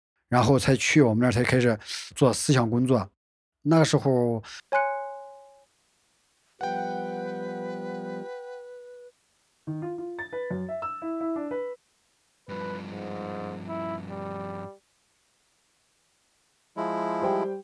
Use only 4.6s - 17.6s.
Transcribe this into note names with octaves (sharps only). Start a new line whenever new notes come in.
C#5 G#5 C6 F#6 C#7
F3 G3 B3 B4 F#5 G5
D#3
F4
F4
A6
B4
F#2
E5
E6
E4
E4
D4
B4
G2 F3 B4
G#2
E4
G3
F3 G#3 E4
G3 C5 G5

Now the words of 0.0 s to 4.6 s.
然后才去我们那儿才开始做思想工作。那个时候